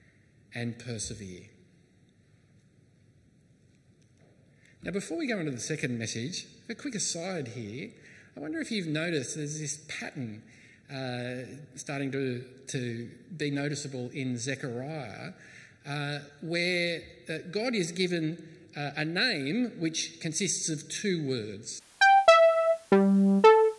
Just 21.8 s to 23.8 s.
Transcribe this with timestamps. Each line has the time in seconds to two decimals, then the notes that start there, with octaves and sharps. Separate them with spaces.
22.01 G5
22.28 E5
22.92 G3
23.44 A4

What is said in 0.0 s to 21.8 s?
and persevere. Now, before we go into the second message, a quick aside here. I wonder if you've noticed there's this pattern uh, starting to, to be noticeable in Zechariah uh, where uh, God is given uh, a name which consists of two words.